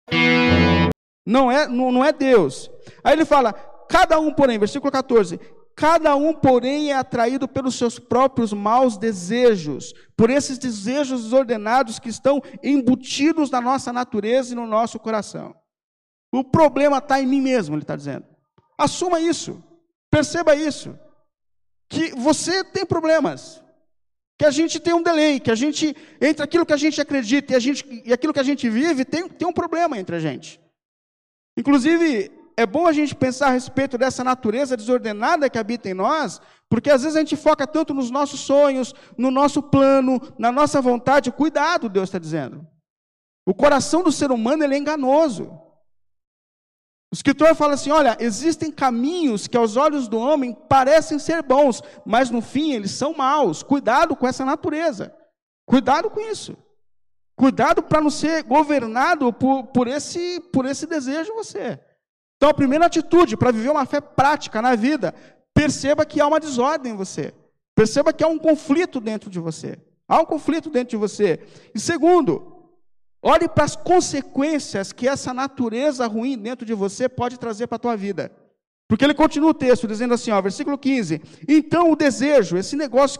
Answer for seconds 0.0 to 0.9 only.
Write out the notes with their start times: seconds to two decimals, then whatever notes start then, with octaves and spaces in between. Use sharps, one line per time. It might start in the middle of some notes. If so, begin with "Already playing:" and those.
0.12 E3 B3
0.45 F2 D3